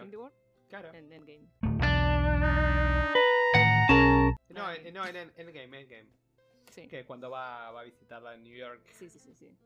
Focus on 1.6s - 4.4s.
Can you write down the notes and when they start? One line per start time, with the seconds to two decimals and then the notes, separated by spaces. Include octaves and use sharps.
1.63 D1 A3
1.83 B1 E2 D4
2.43 D#4
3.15 B4 A#5
3.55 A2 D#3 E3 F#5
3.89 B1 C#4 G#4 A#4 A5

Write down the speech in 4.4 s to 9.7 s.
No, en, no, en en- Endgame, Endgame. Sí. Que cuando va, va a visitarla en New York. sí, sí, sí, sí.